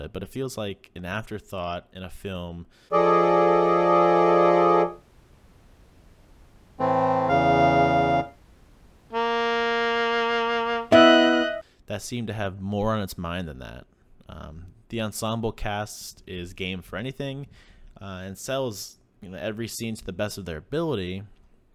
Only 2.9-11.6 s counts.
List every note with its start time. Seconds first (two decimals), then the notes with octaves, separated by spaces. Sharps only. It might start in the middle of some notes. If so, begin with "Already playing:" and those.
2.93 F3 G#4 A4 D5 D#5
6.80 A2 E3 A3 C4
7.29 E2 C#3 F5
9.13 A#3
10.92 B3 E4 D#5 E5 F#6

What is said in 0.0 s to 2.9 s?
it. But it feels like an afterthought in a film